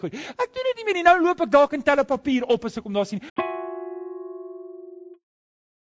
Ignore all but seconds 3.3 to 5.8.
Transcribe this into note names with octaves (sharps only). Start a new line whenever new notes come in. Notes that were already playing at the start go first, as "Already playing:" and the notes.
F4 F#4 E5 F#5 G#5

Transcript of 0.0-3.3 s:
goed." Ek doen dit nie meer nie. Nou loop ek dalk en tel 'n papier op as ek hom daar sien.